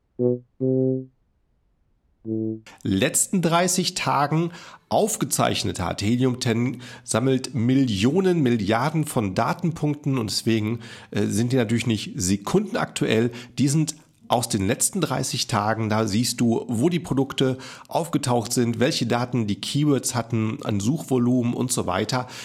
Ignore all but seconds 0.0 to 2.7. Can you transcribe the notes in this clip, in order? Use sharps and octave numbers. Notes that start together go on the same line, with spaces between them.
B2
C3
A2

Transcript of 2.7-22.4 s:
letzten 30 Tagen aufgezeichnet hat. Helium 10 sammelt Millionen, Milliarden von Datenpunkten und deswegen äh, sind die natürlich nicht sekundenaktuell. Die sind aus den letzten 30 Tagen. Da siehst du, wo die Produkte aufgetaucht sind, welche Daten die Keywords hatten, an Suchvolumen und so weiter.